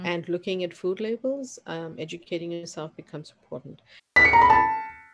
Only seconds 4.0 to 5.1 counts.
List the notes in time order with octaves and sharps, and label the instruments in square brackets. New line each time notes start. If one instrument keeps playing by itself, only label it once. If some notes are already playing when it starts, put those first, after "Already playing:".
[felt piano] B6
C#7
A#5
B5
A5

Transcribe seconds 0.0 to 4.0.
and looking at food labels, um, educating yourself becomes important.